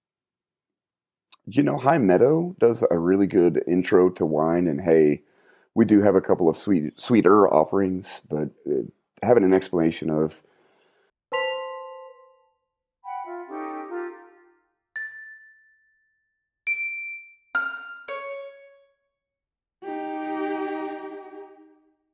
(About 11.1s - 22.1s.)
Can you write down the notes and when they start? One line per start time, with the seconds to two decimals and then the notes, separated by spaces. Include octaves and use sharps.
11.32 B4 C5 A5 C6 B6 F7
13.04 F#5 G5 B5
13.25 F4 E5
13.47 C#4 D#4 G4 A4
13.89 F4 G4 A4 A#5
14.96 A6
16.67 D7
17.55 F6
18.08 C#5
19.83 D#4 G4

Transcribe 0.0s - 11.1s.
you know Hye Meadow does a really good intro to wine, and hey, we do have a couple of sweet sweeter offerings, but uh, having an explanation of